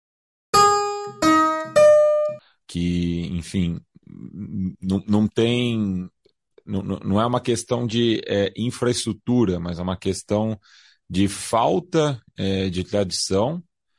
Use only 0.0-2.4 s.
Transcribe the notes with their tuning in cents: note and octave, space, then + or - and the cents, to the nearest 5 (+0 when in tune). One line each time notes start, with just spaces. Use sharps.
G#4 -25
D#4 +25
D5 +40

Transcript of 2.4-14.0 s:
que, enfim, não tem. Não, não é uma questão de é, infraestrutura, mas é uma questão de falta é, de tradição,